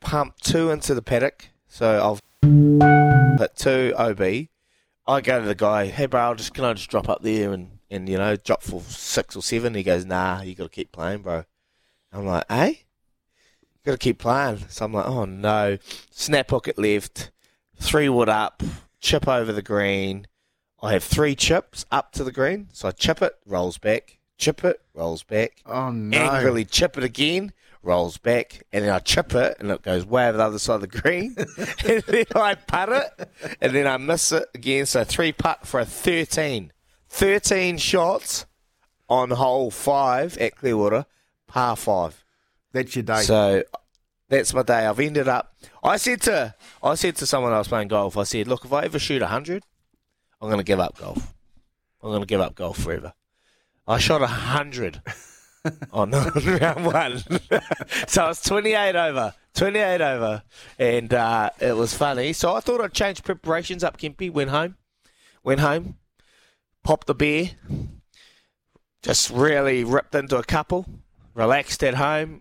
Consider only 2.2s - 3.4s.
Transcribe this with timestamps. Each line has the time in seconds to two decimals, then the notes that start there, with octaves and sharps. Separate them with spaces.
2.43 D3
2.81 F#5
3.11 C3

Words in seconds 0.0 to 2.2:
pumped two into the paddock. So I've